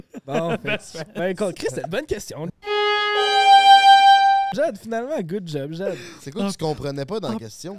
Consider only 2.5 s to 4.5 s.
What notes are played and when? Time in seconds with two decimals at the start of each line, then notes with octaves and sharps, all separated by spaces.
2.64 G#4
3.18 G5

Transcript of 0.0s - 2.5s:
Bon, fait, ben, écoute, Chris, c'est une bonne question.